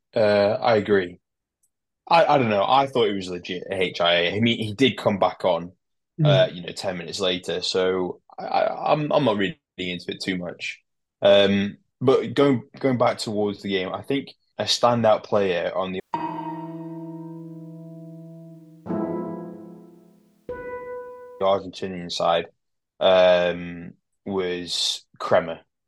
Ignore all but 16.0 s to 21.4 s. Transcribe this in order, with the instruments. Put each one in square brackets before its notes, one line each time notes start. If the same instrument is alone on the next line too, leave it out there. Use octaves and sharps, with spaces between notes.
[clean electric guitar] E3 D#4 E4 A#5
[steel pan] E3 F3 G#3 B3 E4
[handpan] B4